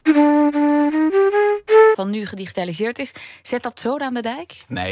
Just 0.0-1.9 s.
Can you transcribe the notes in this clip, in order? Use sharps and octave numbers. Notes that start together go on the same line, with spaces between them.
D#4
D4
D4
D#4
G4
G#4
A4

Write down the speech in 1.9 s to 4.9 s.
dan nu gedigitaliseerd is, zet dat zo aan de dijk? Nee,